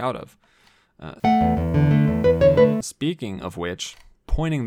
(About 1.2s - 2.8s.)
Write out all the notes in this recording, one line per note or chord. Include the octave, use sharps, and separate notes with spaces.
A3 F#5
E2
E2
D3
A3
E2
E2 B4
D3 C#5
A3 B4